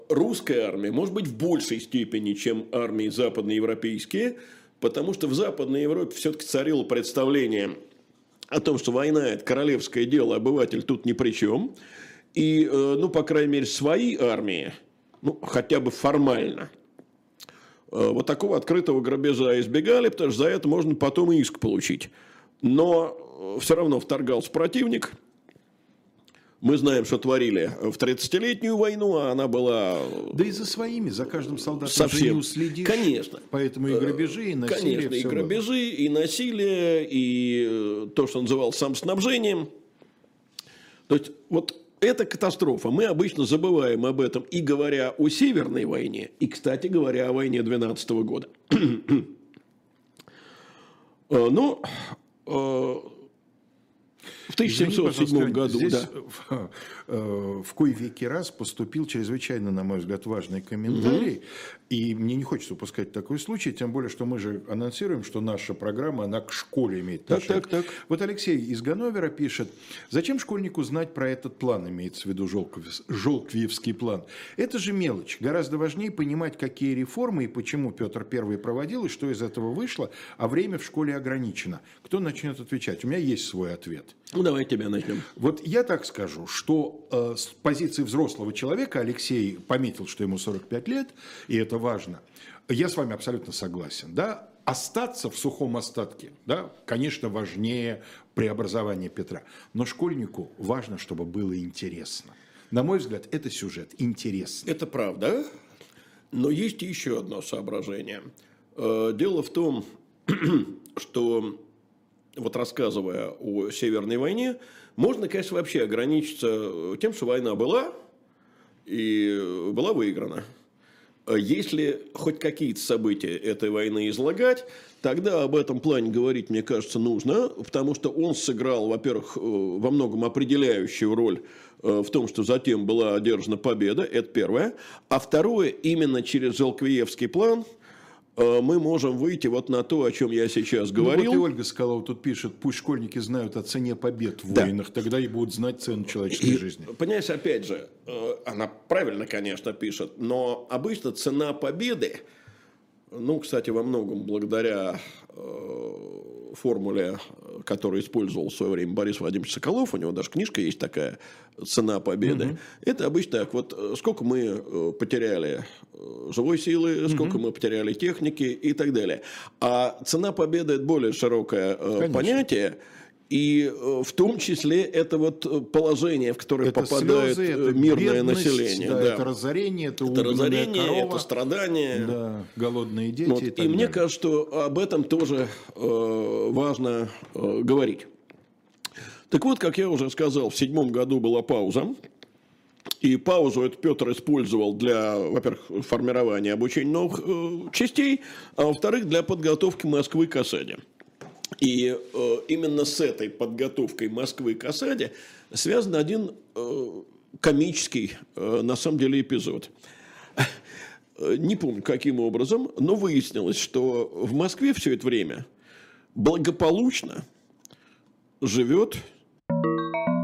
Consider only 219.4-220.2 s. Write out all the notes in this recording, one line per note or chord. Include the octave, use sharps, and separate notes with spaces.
E3
E4
C#6
E5
F3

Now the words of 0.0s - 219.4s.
русская армия может быть в большей степени, чем армии западноевропейские, потому что в Западной Европе все-таки царило представление о том, что война– это королевское дело, обыватель тут ни при чем. И, э, ну, по крайней мере, свои армии, ну, хотя бы формально, вот такого открытого грабежа избегали, потому что за это можно потом иск получить. Но все равно вторгался противник– мы знаем, что творили в 30-летнюю войну, а она была... Да и за своими, за каждым солдатом совсем. не уследишь. Конечно. Поэтому и грабежи, и насилие. Конечно, и грабежи, было. и насилие, и э, то, что называл сам снабжением. То есть, вот это катастрофа. Мы обычно забываем об этом и говоря о Северной войне, и, кстати говоря, о войне 12 года. Э, ну, э, в 1707 году, здесь да. В, э, в кой веки раз поступил чрезвычайно, на мой взгляд, важный комментарий. Угу. И мне не хочется упускать такой случай, тем более, что мы же анонсируем, что наша программа, она к школе имеет так, так, так. Вот Алексей из Ганновера пишет, зачем школьнику знать про этот план, имеется в виду Жолквиевский план. Это же мелочь. Гораздо важнее понимать, какие реформы и почему Петр I проводил, и что из этого вышло, а время в школе ограничено. Кто начнет отвечать? У меня есть свой ответ. Ну, давай тебя начнем. Вот я так скажу, что э, с позиции взрослого человека Алексей пометил, что ему 45 лет, и это важно. Я с вами абсолютно согласен, да? Остаться в сухом остатке, да, конечно, важнее преобразования Петра. Но школьнику важно, чтобы было интересно. На мой взгляд, это сюжет интересный. Это правда, но есть еще одно соображение. Э, дело в том, что вот рассказывая о Северной войне, можно, конечно, вообще ограничиться тем, что война была и была выиграна. Если хоть какие-то события этой войны излагать, тогда об этом плане говорить, мне кажется, нужно, потому что он сыграл, во-первых, во многом определяющую роль в том, что затем была одержана победа, это первое. А второе, именно через Желквиевский план– Э, мы можем выйти вот на то, о чем я сейчас говорил. Ну, вот и Ольга Скалова тут пишет, пусть школьники знают о цене побед в да. войнах, тогда и будут знать цену человеческой и, жизни. Понимаешь, опять же, э, она правильно, конечно, пишет, но обычно цена победы, ну, кстати, во многом благодаря э, формуле, которую использовал в свое время Борис Владимирович Соколов, у него даже книжка есть такая «Цена победы». Угу. Это обычно так, вот э, сколько мы э, потеряли э, живой силы, сколько угу. мы потеряли техники и так далее. А цена победы– это более широкое Конечно. понятие, и в том числе это вот положение, в которое это попадает слезы, это мирное население. Да, да. Это разорение, это, это разорение, корова, это страдание. Да, голодные дети. Вот. И, и мне кажется, что об этом тоже э, важно э, говорить. Так вот, как я уже сказал, в седьмом году была пауза. И паузу этот Петр использовал для, во-первых, формирования обучения новых э, частей, а во-вторых, для подготовки Москвы к осаде. И э, именно с этой подготовкой Москвы к осаде связан один э, комический, э, на самом деле, эпизод. Не помню, каким образом, но выяснилось, что в Москве все это время благополучно живет